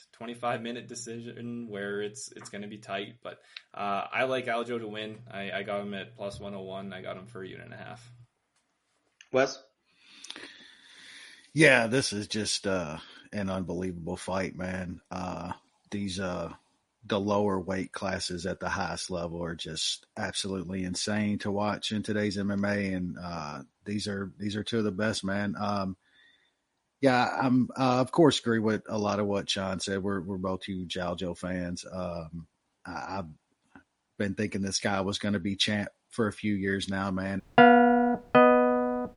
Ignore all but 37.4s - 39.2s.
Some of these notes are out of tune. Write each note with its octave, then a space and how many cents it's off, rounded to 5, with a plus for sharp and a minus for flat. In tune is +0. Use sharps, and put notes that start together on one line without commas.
B3 -30 F5 +0
B3 +0 D#5 -5